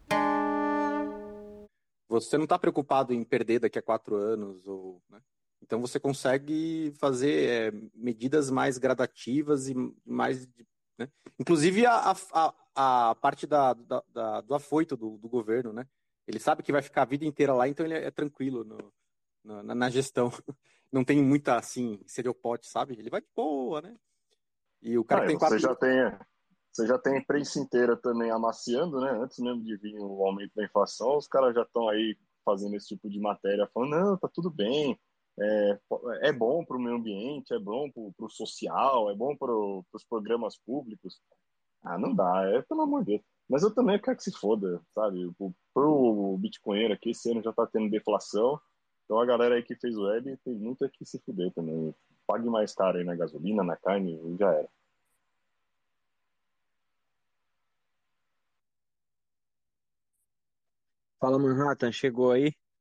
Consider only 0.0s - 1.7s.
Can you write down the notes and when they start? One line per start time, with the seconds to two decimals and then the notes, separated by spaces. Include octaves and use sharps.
0.11 G#3 D4